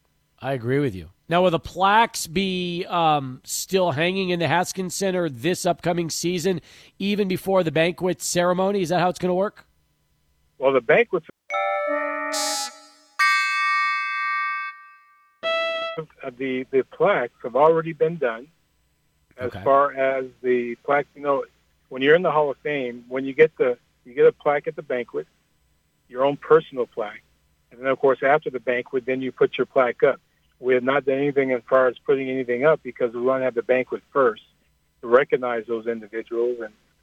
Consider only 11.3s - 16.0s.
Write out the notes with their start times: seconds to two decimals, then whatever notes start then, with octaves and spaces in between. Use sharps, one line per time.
11.50 D5 F5 G5 E6 C#7
11.85 D4 D#5
12.33 B3 G#5
13.19 D6 G6 A#6 C7 C#7
15.43 E5